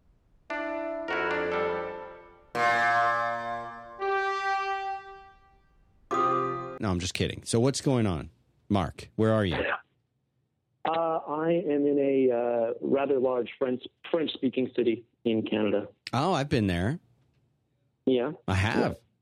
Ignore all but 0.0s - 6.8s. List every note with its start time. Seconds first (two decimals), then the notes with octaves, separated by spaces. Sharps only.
0.50 D4 E4
1.08 F2 E4 F#4 A#4
1.31 D4
1.52 G3 A4
2.55 A#2
4.00 G4
6.11 C3 F3 F4 G4 D6 D#6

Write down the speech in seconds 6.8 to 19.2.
No, I'm just kidding. So what's going on, Mark? Where are you? Uh, I am in a uh, rather large French French speaking city in Canada. Oh, I've been there. Yeah, I have.